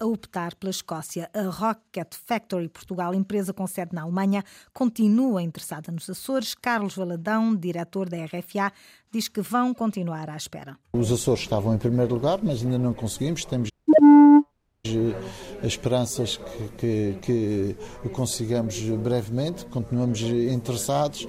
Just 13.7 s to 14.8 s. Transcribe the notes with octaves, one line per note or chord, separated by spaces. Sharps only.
D#4
D#5
D4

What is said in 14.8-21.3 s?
eh, esperanças que, que, que consigamos brevemente. Continuamos interessados